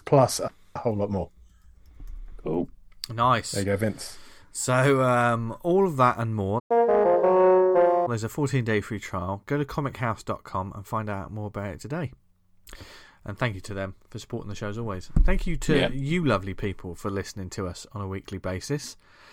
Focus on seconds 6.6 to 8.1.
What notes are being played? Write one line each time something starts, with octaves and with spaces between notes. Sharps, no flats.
A#3
G#3
F3
F#3
F3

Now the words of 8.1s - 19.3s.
There's a 14 day free trial. Go to comichaus.com and find out more about it today. And thank you to them for supporting the show as always. Thank you to Yeah. you, lovely people, for listening to us on a weekly basis.